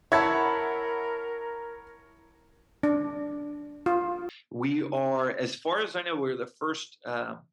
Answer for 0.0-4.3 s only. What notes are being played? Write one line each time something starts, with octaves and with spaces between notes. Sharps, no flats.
E4 A#4 C#5 E5 F#5 A5 G#6
D4
F4